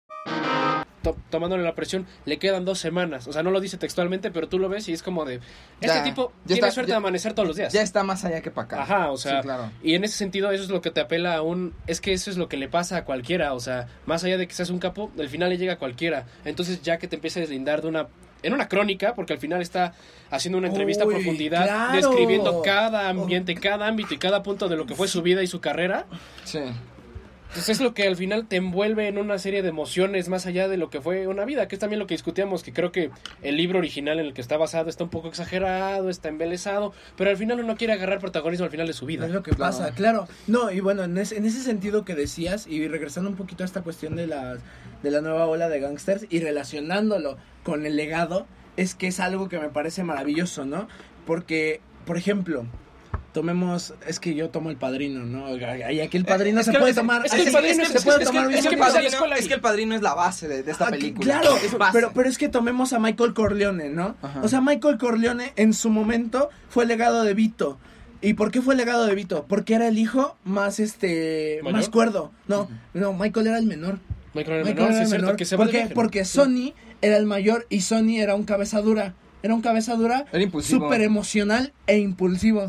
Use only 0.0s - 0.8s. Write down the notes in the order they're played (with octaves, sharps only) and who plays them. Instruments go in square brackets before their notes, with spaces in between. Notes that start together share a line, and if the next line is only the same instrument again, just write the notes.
[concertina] D#5 D6
[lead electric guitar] E3 A#3 [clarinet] D#4 [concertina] C#5
[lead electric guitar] D3 D#3 [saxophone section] C4 [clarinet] G#4 [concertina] B4 D#5 A#5
[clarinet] D#6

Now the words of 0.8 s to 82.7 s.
to- tomándole la presión. Le quedan dos semanas. O sea, no lo dice textualmente, pero tú lo ves y es como de... Este Ya, tipo ya tiene está, suerte ya- de amanecer todos los días. Ya está más allá que para acá. Ajá, o sea, Sí, claro. y en ese sentido eso es lo que te apela a un... Es que eso es lo que le pasa a cualquiera, o sea, más allá de que seas un capo, al final le llega a cualquiera. Entonces ya que te empieza a deslindar de una... En una crónica, porque al final está haciendo una entrevista Uy, a profundidad, claro. describiendo cada ambiente, cada ámbito y cada punto de lo que fue su vida y su carrera. Sí. Pues es lo que al final te envuelve en una serie de emociones más allá de lo que fue una vida, que es también lo que discutíamos, que creo que el libro original en el que está basado está un poco exagerado, está embelesado, pero al final uno quiere agarrar protagonismo al final de su vida. Es lo que Claro. pasa, claro. No, y bueno, en ese, en ese sentido que decías, y regresando un poquito a esta cuestión de la, de la nueva ola de gangsters y relacionándolo con el legado, es que es algo que me parece maravilloso, ¿no? Porque, por ejemplo, tomemos, es que yo tomo el padrino, ¿no? Y aquí el padrino Es se que- puede tomar, es que el padrino se es- puede tomar es que el padrino, es la base de, de esta Ah, película. Claro, es pero, pero es que tomemos a Michael Corleone, ¿no? Ajá. O sea, Michael Corleone en su momento fue legado de Vito. ¿Y por qué fue legado de Vito? Porque era el hijo más este ¿Mayor? más cuerdo. No, no, Michael era el menor. Michael era el menor, era sí el es cierto menor. que se va ¿Por qué? Porque Sony era el mayor y Sony era un cabeza dura. Era un cabeza dura súper emocional e impulsivo.